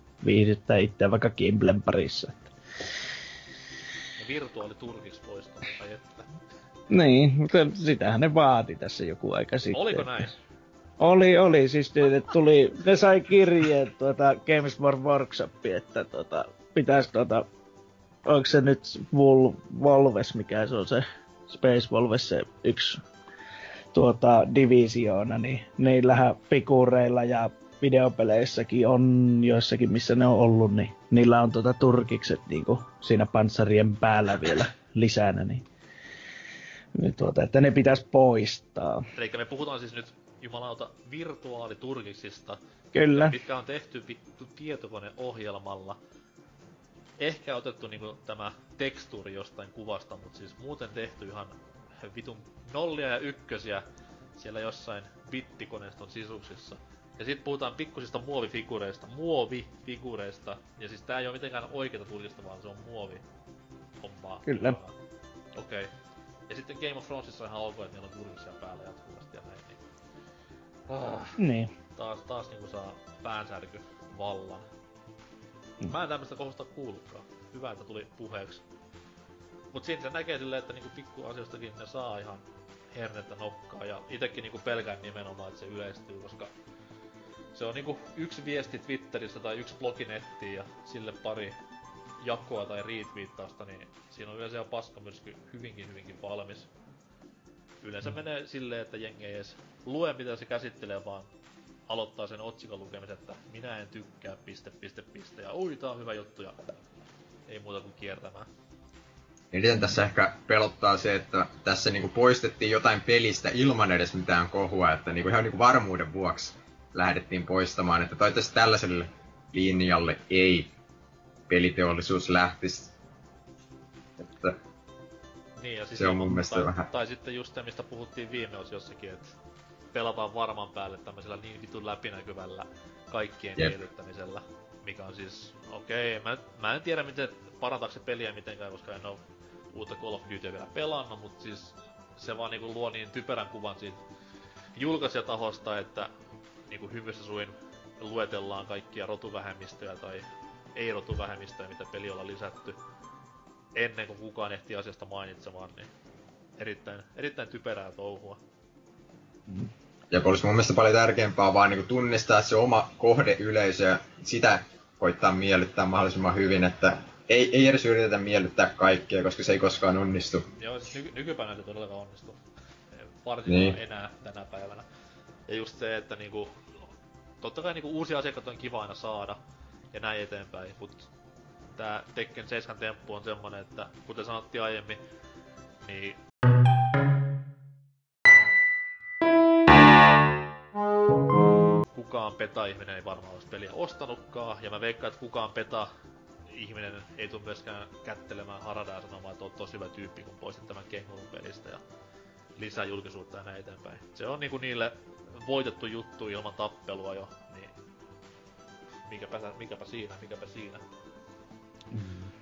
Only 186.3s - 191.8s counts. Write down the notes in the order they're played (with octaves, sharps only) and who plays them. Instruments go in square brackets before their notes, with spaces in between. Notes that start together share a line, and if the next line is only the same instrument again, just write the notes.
[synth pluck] B2
G5
C#3
[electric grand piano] B6
E4
D2
[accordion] G#3
[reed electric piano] C#3 B4
[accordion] G#2 [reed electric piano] E3 C6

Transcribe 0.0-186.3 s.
viihdyttää itseä vaikka Gimblen parissa. Että. Ja virtuaaliturkiksi poistaa, tai että. Niin, mutta sitähän ne vaati tässä joku aika sitten. Oliko että- näin? Oli, oli. Siis ne, tuli, ne sai kirjeen tuota Games for Workshop, että tuota, pitäis tuota, onko se nyt Vol, Volves, mikä se on se Space Volves, se yksi tuota, divisioona, niin niillähän figureilla ja videopeleissäkin on joissakin, missä ne on ollut, niin niillä on tuota turkikset niinku siinä panssarien päällä vielä lisänä, niin niin tuota, että ne pitäisi poistaa. Eli me puhutaan siis nyt jumalauta virtuaaliturkiksista, Kyllä. mitkä on tehty vittu tietokoneohjelmalla. Ehkä otettu niinku tämä tekstuuri jostain kuvasta, mutta siis muuten tehty ihan vitun nollia ja ykkösiä siellä jossain bittikoneiston sisuksissa. Ja sitten puhutaan pikkusista muovifigureista, muovifigureista. Ja siis tää ei ole mitenkään oikeita turkista, vaan se on muovi hommaa. Kyllä. Okei. Okay. Ja sitten Game of Thronesissa on ihan ok, että niillä on turkisia päällä jatkuvasti ja näin. Niin. Ah Niin. taas, taas niinku saa päänsärky vallan. Mm. Mä en tämmöstä kohusta kuullutkaan. Hyvä, että tuli puheeksi. Mut siinä se näkee silleen, että niinku pikkuasioistakin ne saa ihan hernettä nokkaa. Ja itekin niinku pelkään nimenomaan, että se yleistyy, koska se on niinku yksi viesti Twitterissä tai yksi blogi nettiin ja sille pari jakoa tai retweettausta, niin siinä on yleensä jo paskamyrsky hyvinkin hyvinkin valmis. Yleensä Mm. menee silleen, että jengi ei edes lue mitä se käsittelee, vaan aloittaa sen otsikon lukemisen, että minä en tykkää, piste, piste, piste, ja ui, tää on hyvä juttu, ja ei muuta kuin kiertämään. Eniten tässä ehkä pelottaa se, että tässä niinku poistettiin jotain pelistä ilman edes mitään kohua, että niinku ihan niinku varmuuden vuoksi lähdettiin poistamaan, että toivottavasti tällaiselle linjalle ei peliteollisuus lähtisi. Että Niin, ja siis Se on mun mielestä tai, vähän- Tai sitten just se, mistä puhuttiin viime jossakin, että pelataan varman päälle tämmöisellä niin vitun läpinäkyvällä kaikkien Jep. miellyttämisellä. Mikä on siis, okei, okay, mä, mä en tiedä miten parantaako se peliä mitenkään, koska en oo uutta Call of Dutyä vielä pelannut, mutta siis se vaan niinku luo niin typerän kuvan siitä julkaisijatahosta, että niinku hyvyssä suin luetellaan kaikkia rotuvähemmistöjä tai ei-rotuvähemmistöjä, mitä peli on lisätty ennen kuin kukaan ehti asiasta mainitsemaan, niin erittäin, erittäin typerää touhua. Ja olisi mun mielestä paljon tärkeämpää vaan niin tunnistaa se oma kohdeyleisö ja sitä koittaa miellyttää mahdollisimman hyvin, että ei, ei edes yritetä miellyttää kaikkia, koska se ei koskaan onnistu. Joo, siis nyky- nykypäivänä se todellakaan onnistu. Varsinkin niin. enää tänä päivänä. Ja just se, että niinku, totta kai niinku uusia asiakkaita on kiva aina saada ja näin eteenpäin, mutta tää Tekken 7 temppu on semmonen, että kuten sanottiin aiemmin, niin